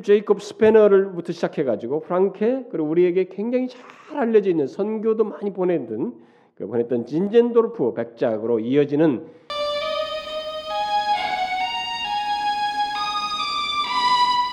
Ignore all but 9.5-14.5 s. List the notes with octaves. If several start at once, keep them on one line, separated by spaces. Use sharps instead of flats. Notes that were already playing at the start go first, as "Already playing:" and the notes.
Already playing: D5
D#5
D#5
G#5
F#5
A#5
G#5
D#6
D6
B5